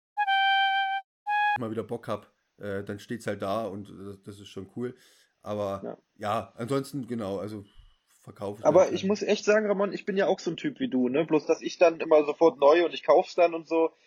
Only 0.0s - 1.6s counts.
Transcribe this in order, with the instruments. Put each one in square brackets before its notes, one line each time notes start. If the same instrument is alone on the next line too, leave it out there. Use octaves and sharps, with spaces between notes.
[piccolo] G#5
G5
G#5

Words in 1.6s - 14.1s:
mal wieder Bock habe, äh, dann steht es halt da und das, das, ist schon cool. Aber ja, ja ansonsten genau, also verkaufe. Aber halt ich muss echt sagen, Ramon, ich bin ja auch so ein Typ wie du, ne? Bloß dass ich dann immer sofort neu und ich kauf's dann und so.